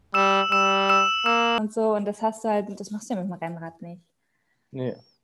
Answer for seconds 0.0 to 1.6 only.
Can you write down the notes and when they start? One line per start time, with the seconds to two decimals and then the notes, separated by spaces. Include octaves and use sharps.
0.14 G3 E6 E7
0.52 G3 E6 E7
0.89 E6 E7
1.26 A#3 E6 E7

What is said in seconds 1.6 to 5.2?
und so. Und das hast du halt, das machst du ja mit dem Rennrad nicht. Nee,